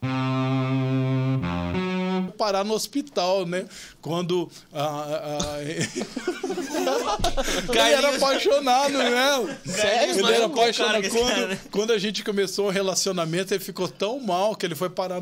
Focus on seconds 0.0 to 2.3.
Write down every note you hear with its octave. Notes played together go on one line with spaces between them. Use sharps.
C3
F2
F#3